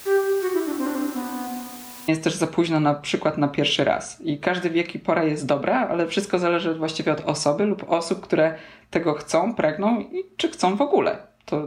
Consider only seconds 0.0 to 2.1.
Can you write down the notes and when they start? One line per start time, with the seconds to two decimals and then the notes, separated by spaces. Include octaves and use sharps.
0.06 G4
0.42 F#4
0.54 E4
0.66 D4
0.78 C4
0.87 D4
0.95 C4
1.13 B3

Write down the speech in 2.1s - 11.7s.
jest też za późno na przykład na pierwszy raz. I każdy wiek i pora jest dobra, ale wszystko zależy właściwie od osoby lub osób, które tego chcą, pragną i czy chcą w ogóle. To